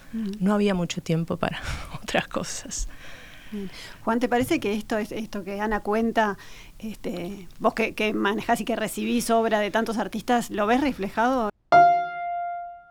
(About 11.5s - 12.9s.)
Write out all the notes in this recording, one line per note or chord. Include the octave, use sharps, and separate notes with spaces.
F5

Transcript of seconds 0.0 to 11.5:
No había mucho tiempo para otras cosas. Juan, ¿te parece que esto es esto que Ana cuenta, este, vos que, que manejás y que recibís obra de tantos artistas, ¿lo ves reflejado